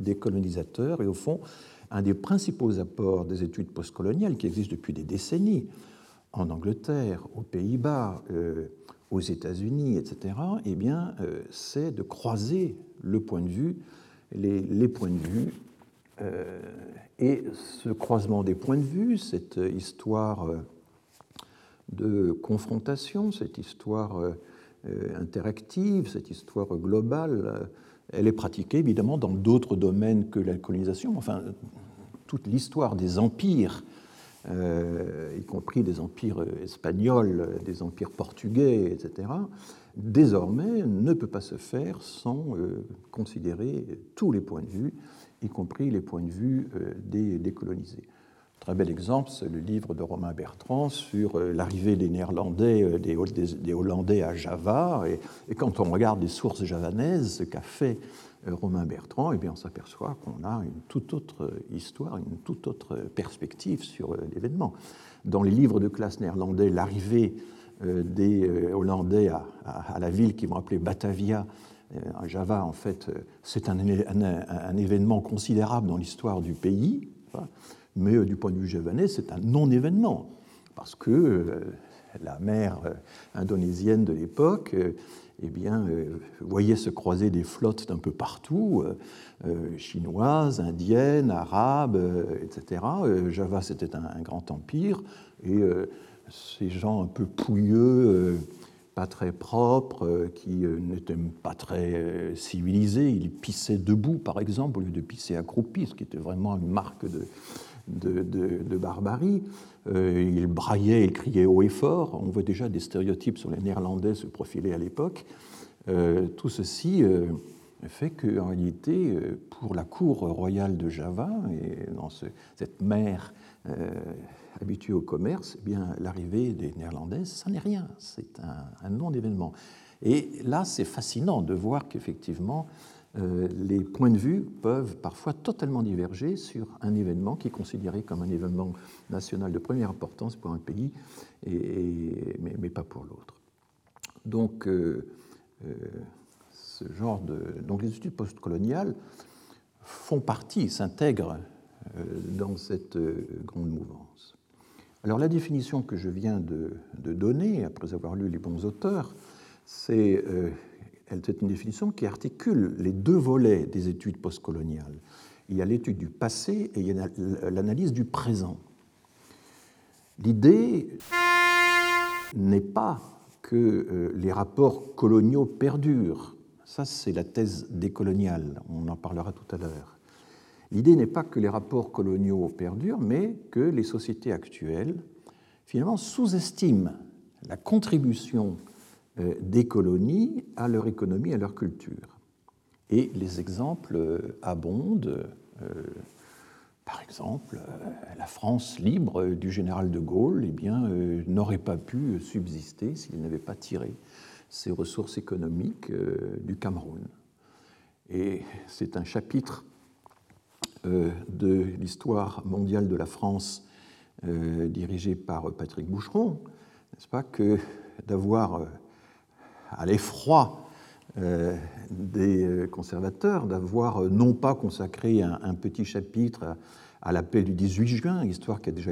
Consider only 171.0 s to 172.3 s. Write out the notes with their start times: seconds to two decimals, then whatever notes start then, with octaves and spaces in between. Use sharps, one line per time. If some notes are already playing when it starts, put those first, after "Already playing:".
171.13 F4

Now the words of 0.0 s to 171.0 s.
des colonisateurs, et au fond, un des principaux apports des études postcoloniales qui existent depuis des décennies, en Angleterre, aux Pays-Bas, euh, aux États-Unis, etc., eh bien, c'est de croiser le point de vue, les, points de vue, et ce croisement des points de vue, cette histoire de confrontation, cette histoire euh, euh, interactive, cette histoire globale, euh, elle est pratiquée évidemment dans d'autres domaines que la colonisation. Enfin, toute l'histoire des empires, y compris des empires espagnols, des empires portugais, etc., désormais ne peut pas se faire sans considérer tous les points de vue, y compris les points de vue des décolonisés. Très bel exemple, c'est le livre de Romain Bertrand sur euh, l'arrivée des Néerlandais, euh, des, Hollandais à Java. Et, quand on regarde les sources javanaises, ce qu'a fait euh, Romain Bertrand, eh bien, on s'aperçoit qu'on a une toute autre histoire, une toute autre perspective sur l'événement. Dans les livres de classe néerlandais, l'arrivée des Hollandais à, la ville qu'ils vont appeler Batavia, à Java, en fait, c'est un, un, événement considérable dans l'histoire du pays mais euh, du point de vue javanais, c'est un non-événement, parce que euh, la mer euh, indonésienne de l'époque eh bien, voyait se croiser des flottes d'un peu partout, chinoises, indiennes, arabes, etc. Java, c'était un, grand empire, et ces gens un peu pouilleux, pas très propres, qui n'étaient pas très civilisés, ils pissaient debout, par exemple, au lieu de pisser accroupi, ce qui était vraiment une marque de, de, barbarie. Euh, il braillait, il criait haut et fort. On voit déjà des stéréotypes sur les Néerlandais se profiler à l'époque. Euh, tout ceci euh, fait qu'en réalité, pour la cour royale de Java, et dans cette mer habituée au commerce, eh bien, l'arrivée des Néerlandais, ça n'est rien, c'est un, un non-événement. Et là, c'est fascinant de voir qu'effectivement, euh, les points de vue peuvent parfois totalement diverger sur un événement qui est considéré comme un événement national de première importance pour un pays, mais, pas pour l'autre. Donc, euh, euh, ce genre de, donc les études postcoloniales font partie, s'intègrent dans cette grande mouvance. Alors la définition que je viens de donner, après avoir lu les bons auteurs, c'est c'est une définition qui articule les deux volets des études postcoloniales. Il y a l'étude du passé et il y a l'analyse du présent. L'idée